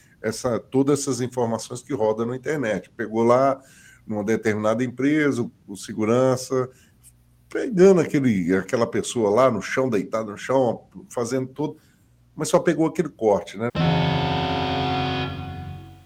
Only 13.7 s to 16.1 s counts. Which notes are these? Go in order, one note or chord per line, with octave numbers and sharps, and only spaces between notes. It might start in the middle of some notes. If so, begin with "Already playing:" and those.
F#1 E2 C#3 E3 C4 F#4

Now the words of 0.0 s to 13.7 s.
essa, todas essas informações que rodam na internet. Pegou lá numa determinada empresa, o segurança pegando aquele, aquela pessoa lá no chão, deitada no chão, fazendo tudo, mas só pegou aquele corte, né?